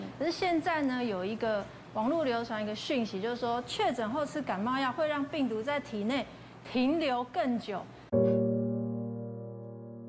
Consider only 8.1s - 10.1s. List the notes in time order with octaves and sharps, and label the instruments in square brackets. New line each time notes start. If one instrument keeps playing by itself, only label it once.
[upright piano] A#2 G3 C#5